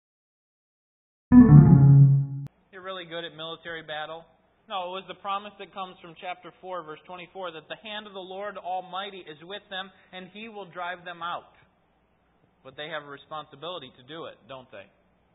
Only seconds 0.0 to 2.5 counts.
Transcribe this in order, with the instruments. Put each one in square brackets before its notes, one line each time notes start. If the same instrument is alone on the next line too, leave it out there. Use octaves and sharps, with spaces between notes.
[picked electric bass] B3
A3
D3
F3
C#3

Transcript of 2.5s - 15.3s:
You're really good at military battle. No, it was the promise that comes from chapter 4, verse 24, that the hand of the Lord Almighty is with them and He will drive them out. But they have a responsibility to do it, don't they?